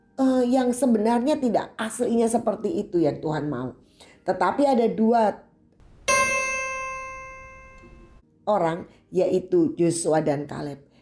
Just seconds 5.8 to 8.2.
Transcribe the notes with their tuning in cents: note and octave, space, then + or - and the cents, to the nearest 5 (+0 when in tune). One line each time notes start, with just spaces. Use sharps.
C5 +10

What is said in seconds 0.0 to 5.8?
uh, yang sebenarnya tidak aslinya seperti itu yang Tuhan mau. Tetapi ada dua